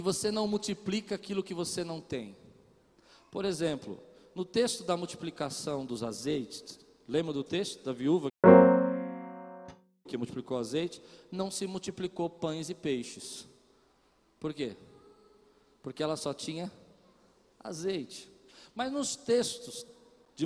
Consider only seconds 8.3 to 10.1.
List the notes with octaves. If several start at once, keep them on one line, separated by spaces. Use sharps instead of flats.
F#3 A#3 C4